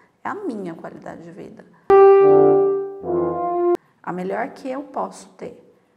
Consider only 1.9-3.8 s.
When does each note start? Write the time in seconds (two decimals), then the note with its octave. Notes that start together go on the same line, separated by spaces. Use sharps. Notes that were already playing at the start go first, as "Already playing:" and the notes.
Already playing: G4
2.22 F2 D3
3.03 F2 E3 F4